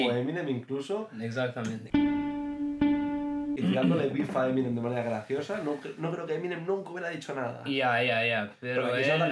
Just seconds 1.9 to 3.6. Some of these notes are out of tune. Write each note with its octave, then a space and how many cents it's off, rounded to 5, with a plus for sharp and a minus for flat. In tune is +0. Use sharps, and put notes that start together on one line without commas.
D4 -25
D4 -25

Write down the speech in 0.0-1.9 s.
como Eminem incluso, Exactamente.